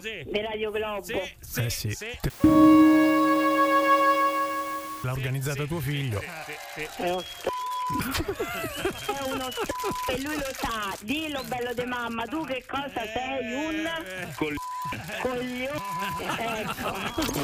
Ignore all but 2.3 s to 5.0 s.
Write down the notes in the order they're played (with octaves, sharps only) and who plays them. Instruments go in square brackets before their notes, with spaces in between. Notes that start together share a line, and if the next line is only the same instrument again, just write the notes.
[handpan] D#4 [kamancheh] C#5